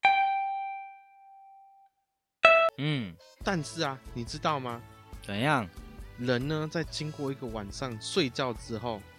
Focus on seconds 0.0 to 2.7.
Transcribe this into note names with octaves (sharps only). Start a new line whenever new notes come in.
G5
E5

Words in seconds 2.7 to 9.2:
嗯，但是啊，你知道吗？怎样？人呢，在经过一个晚上睡觉之后，